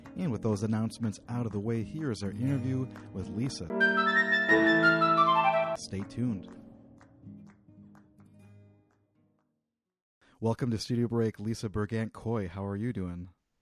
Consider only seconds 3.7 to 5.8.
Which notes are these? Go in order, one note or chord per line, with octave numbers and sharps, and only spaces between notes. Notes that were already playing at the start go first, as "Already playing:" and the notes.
Already playing: G3 A#3 E4
G6
E6
A6
A#6
A6
E3 A3 E4 A#6
A6
F6
E6
D6
C6
A5
G5
E5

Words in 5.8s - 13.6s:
Stay tuned. Welcome to Studio Break, Lisa Bergant Coy. How are you doing?